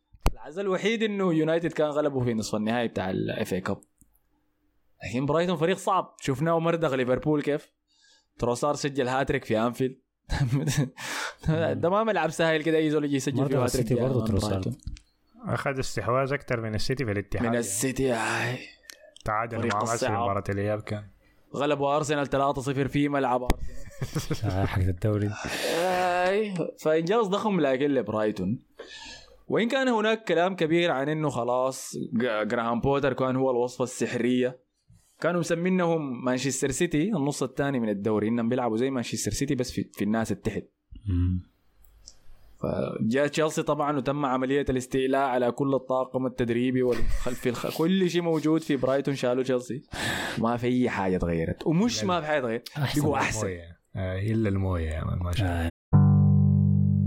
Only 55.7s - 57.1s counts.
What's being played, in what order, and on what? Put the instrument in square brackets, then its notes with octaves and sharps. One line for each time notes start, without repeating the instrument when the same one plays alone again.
[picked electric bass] G2 D3 G3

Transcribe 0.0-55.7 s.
العزل الوحيد إنه يونايتد كان غلبه في نصف النهائي بتاع ال FA Cup لكن برايتون فريق صعب شفناه مردغ ليفربول كيف تروسار سجل هاتريك في أنفيلد ده ما ملعب سهل كده أي زول يجي يسجل فيه هاتريك برضه مان تروسار. برايتون. أخذ استحواذ أكثر من السيتي في الاتحاد من يعني. السيتي هاي تعادل مع مصر في. مباراة الإياب كان غلبوا أرسنال 3-0 في ملعب أرسنال. آه، حق الدوري. آي فإنجاز ضخم لكن لبرايتون. وإن كان هناك كلام كبير عن إنه خلاص جراهام بوتر كان هو الوصفة السحرية. كانوا مسمينهم مانشستر سيتي النص الثاني من الدوري. إنهم بيلعبوا زي مانشستر سيتي بس في, في الناس التحت. فجاء تشيلسي طبعا وتم عملية الاستيلاء على كل الطاقم التدريبي والخلف الخ... كل شيء موجود في برايتون شالوا تشيلسي. ما في أي حاجة تغيرت. ومش ما في حاجة تغيرت. بقوا أحسن. مويه آه، إلا الموية يا مان ما شاء الله.